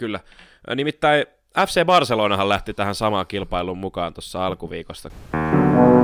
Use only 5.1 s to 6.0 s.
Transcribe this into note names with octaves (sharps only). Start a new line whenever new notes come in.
D#2
D3 F#3 B3
D#2 B2